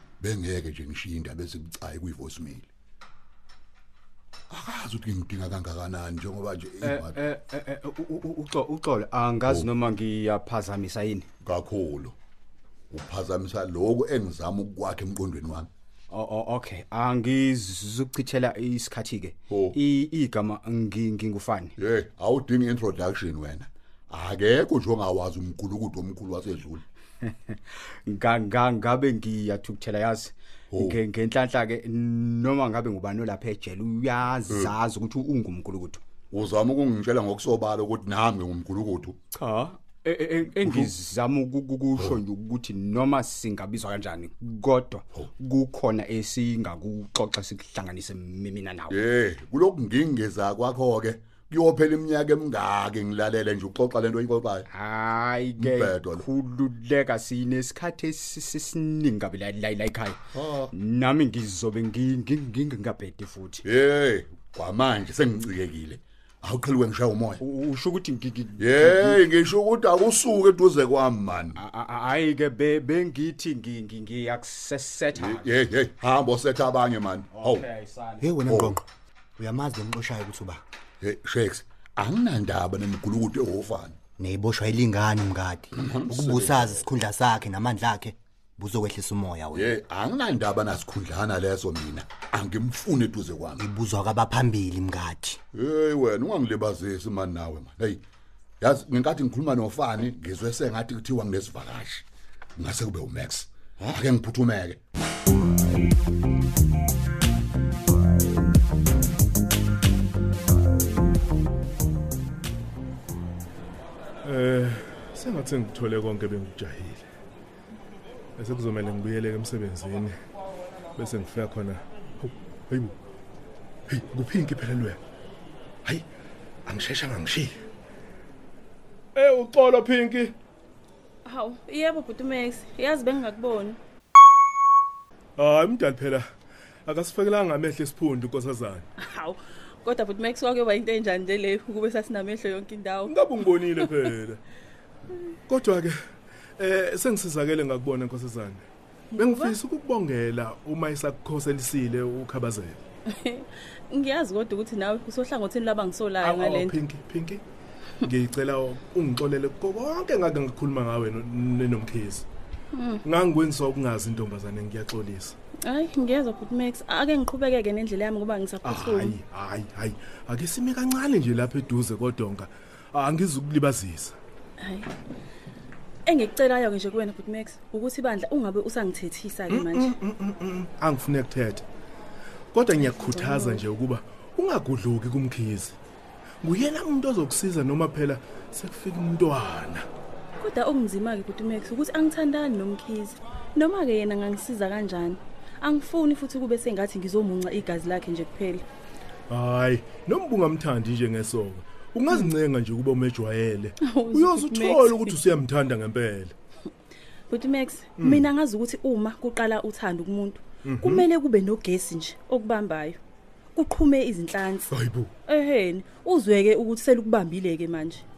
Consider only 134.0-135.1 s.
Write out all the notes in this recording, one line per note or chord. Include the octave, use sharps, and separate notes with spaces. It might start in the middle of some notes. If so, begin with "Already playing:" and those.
C#6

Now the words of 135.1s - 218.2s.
Hayi mdali phela. Akasifakelanga amehlo esiphundu nkosazana. hawu kodwa bhuti max kwakuyoba into enjani nje le ukube sasinamehlo yonke indawo Ngabe ngibonile phela. Kodwa ke eh sengisizakele ngakubona nkosazana. Bengifisa ukukubongela uma isakukhoselisile ukhabazela. ngiyazi kodwa ukuthi nawe usohlangothini laba ngisolayo Awu ngalento Pinky Pinky. Ngicela ungixolele konke ngake ngakhuluma ngawe no- nenomkhizi. Ngangikwenza ukungazi intombazane ngiyaxolisa. hayi ngiyezwa bhuti max ake ngiqhubekeke nendlela yami ngoba ngisaphuthuma Hayi hayi hayi. Ake sime kancane nje lapha eduze kodonga. Angizukulibazisa. hayi engikucelayo nje kuwena bhuti max ukuthi bandla ungabe usangithethisa ke manje Angifune ukuthetha. Kodwa ngiyakukhuthaza nje ukuba ungagudluki kumkhizi. Nguyena umuntu ozokusiza noma phela sekufika umntwana. kodwa okunzima ke bhuti max ukuthi angithandani nomkhizi noma ke yena ngangisiza kanjani angifuni futhi kube sengathi ngizomunca igazi lakhe nje kuphela Hayi, noma bungamthandi nje ngesonto. Ungazincenga nje ukuba umejwayele. Awu, Uyozuthola Max. ukuthi usiyamthanda ngempela. But Max, mina ngazi ukuthi uma kuqala uthando kumuntu, kumele kube nogesi nje okubambayo. Kuqhume izinhlansi. Hayibo. Eheni, uzweke ukuthi selukubambile ke manje.